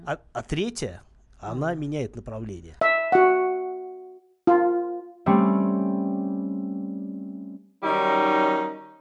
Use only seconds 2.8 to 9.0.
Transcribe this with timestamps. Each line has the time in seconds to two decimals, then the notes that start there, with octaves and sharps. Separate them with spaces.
2.81 E5
3.12 F#4 F#5
4.47 F4
5.26 G3 A3 C4 C#4
7.83 D#3 F#3 G3 C#4 D#4